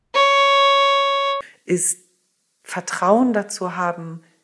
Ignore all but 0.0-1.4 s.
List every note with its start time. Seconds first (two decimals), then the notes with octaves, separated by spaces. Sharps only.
0.14 C#5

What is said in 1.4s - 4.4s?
ist Vertrauen dazu haben,